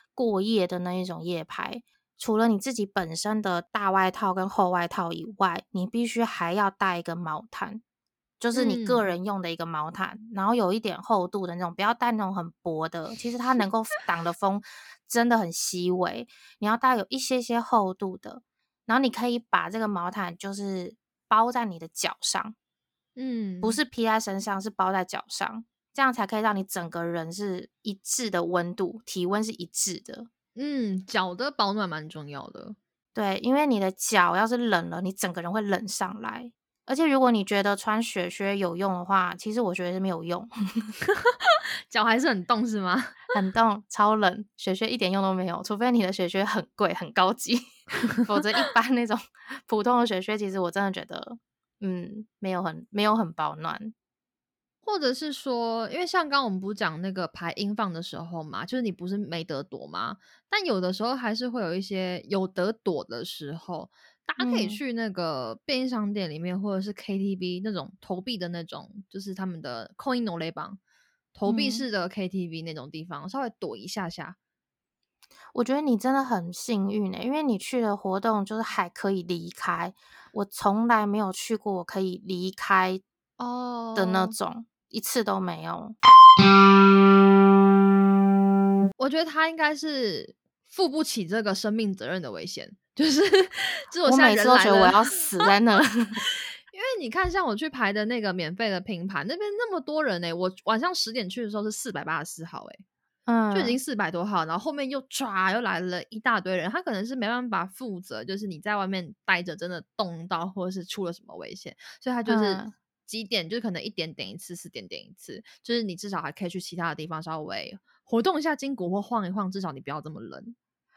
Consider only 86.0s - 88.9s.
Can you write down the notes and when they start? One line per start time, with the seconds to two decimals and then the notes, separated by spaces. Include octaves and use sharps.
86.05 C6
86.39 G3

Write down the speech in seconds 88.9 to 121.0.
我觉得他应该是负不起这个生命责任的危险，就是就是我我现在每次都觉得我要死在那。因为你看，像我去排的那个免费的拼盘，那边那么多人呢、我晚上十点去的时候是四百八十四号、欸，嗯，就已经四百多号，然后后面又唰又来了一大堆人，他可能是没办法负责，就是你在外面待着真的冻到或者是出了什么危险，所以他就是嗯几点，就是可能一点点一次，四点点一次，就是你至少还可以去其他的地方稍微活动一下筋骨或晃一晃，至少你不要这么冷。